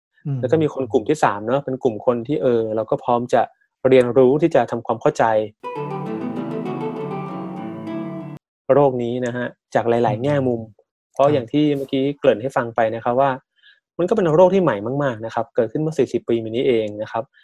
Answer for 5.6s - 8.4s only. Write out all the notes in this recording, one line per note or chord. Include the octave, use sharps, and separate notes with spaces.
B4
F#2 D3 A4
G4
A2 E3 A3
B3
E2 C#3 E3 G3
A3
E2 C#3 E3 F#4
A4
F#2 D3 A4
G4
F#2 C#3 E3
A2 E3
F#2 D3 E4
D3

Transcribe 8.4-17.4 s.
โรคนี้นะฮะจากหลาย ๆ แง่มุมเพราะอย่างที่เมื่อกี้เกริ่นให้ฟังไปนะครับว่า มันก็เป็นโรคที่ใหม่มาก ๆ นะครับ เกิดขึ้นเมื่อ 40 ปีมานี้เองนะครับ